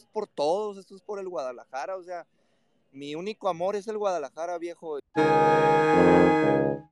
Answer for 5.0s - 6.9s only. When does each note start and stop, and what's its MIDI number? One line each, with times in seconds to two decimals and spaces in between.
5.17 5.83 37
5.17 6.81 51
5.17 6.81 63
5.17 6.81 80
5.93 6.28 41
6.42 6.71 37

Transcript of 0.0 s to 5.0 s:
por todos, esto es por el Guadalajara, o sea, mi único amor es el Guadalajara, viejo,